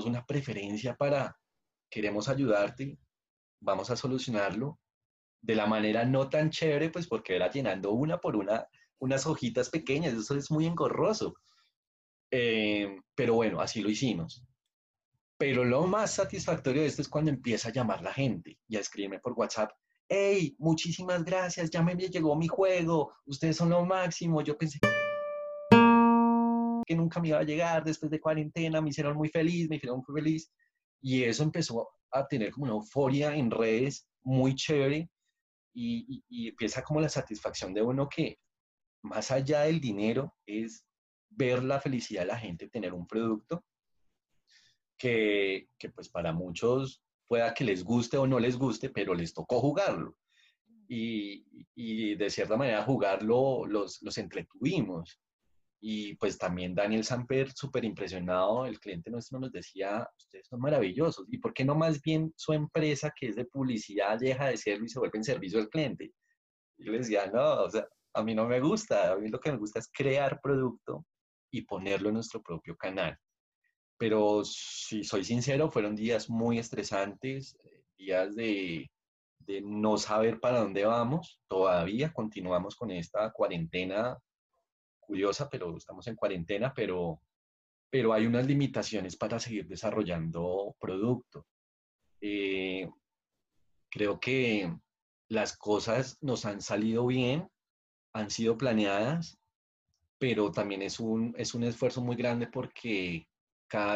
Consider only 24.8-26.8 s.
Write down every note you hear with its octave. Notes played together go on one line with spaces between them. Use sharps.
D5
A#3